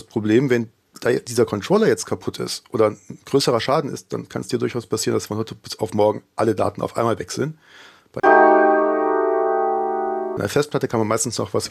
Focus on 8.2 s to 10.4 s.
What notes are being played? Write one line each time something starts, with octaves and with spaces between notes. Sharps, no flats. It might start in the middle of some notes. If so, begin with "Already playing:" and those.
A3 D#4 F#4 G4